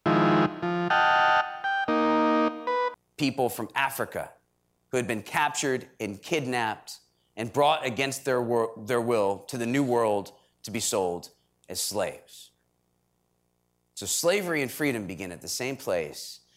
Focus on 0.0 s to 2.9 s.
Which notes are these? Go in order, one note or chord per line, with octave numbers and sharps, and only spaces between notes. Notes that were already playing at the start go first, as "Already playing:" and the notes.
D#3 F3 G#3 E4
F3
D#5 F#5 G5 A5 F6
G5
A#3 D#4
B4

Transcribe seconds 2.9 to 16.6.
people from Africa who had been captured and kidnapped and brought against their, wor- their will to the New World to be sold as slaves. So slavery and freedom begin at the same place